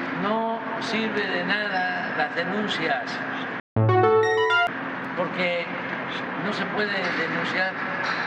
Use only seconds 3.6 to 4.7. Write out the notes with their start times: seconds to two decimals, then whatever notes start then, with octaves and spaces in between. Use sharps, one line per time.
3.76 A2
3.89 F#4
4.03 A4
4.23 A#6
4.37 B5
4.50 F5